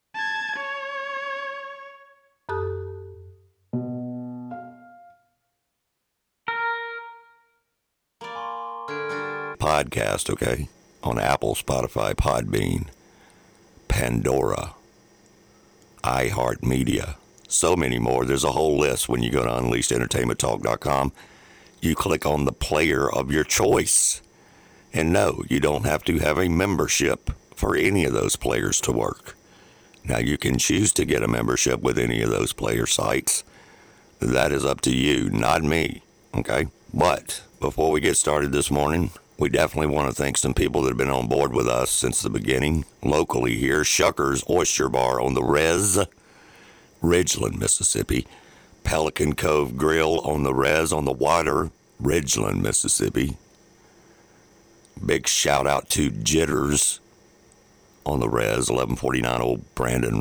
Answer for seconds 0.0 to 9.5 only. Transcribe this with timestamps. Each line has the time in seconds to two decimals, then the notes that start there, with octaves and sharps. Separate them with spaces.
0.15 A5 G#6
0.57 C#5
2.49 F#2 G4 A4 A5 D#6 F#6
3.73 B2
4.51 F5
6.48 A#4
8.21 A#3 D5 A#5 B5 D6
8.35 G#5 C6 C#6
8.88 D3 F6 G#6 D7
9.09 G3 D4 F#4 F6 A6